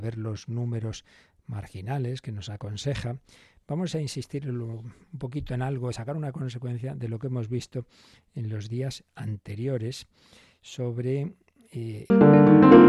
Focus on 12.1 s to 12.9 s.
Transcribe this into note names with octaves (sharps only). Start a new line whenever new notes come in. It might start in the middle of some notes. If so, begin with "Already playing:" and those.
Already playing: G3 A#3
D3
D4
D#3
C4
A#3 F4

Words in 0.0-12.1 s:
ver los números marginales que nos aconseja, Vamos a insistir un poquito en algo, sacar una consecuencia de lo que hemos visto en los días anteriores sobre eh,